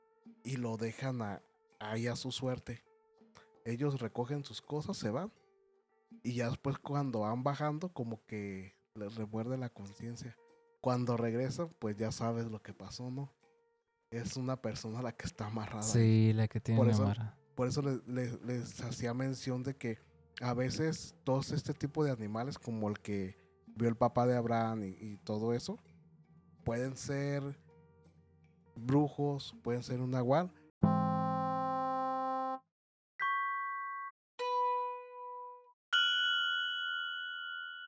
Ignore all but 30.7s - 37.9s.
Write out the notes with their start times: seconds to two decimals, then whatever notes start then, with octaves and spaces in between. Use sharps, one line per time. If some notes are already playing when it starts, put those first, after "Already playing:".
30.83 G#2 E3 G#3 C4
33.20 C#6 G6 B6
34.39 B4
35.93 F6 F#6 F#7